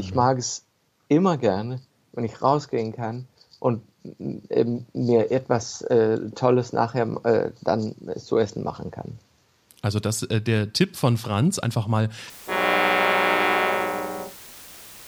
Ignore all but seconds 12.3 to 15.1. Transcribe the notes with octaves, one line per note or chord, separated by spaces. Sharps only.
B1 G#2 F#3 G3